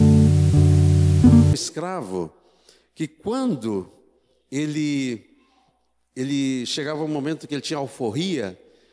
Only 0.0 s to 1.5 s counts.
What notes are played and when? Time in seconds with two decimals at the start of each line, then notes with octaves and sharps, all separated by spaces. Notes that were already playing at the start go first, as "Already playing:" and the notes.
Already playing: F#2 D3 A3
0.53 F#2 D3
1.24 F#2 D3 B3
1.32 A#3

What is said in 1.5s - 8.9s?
escravo que quando ele ele chegava um momento que ele tinha alforria,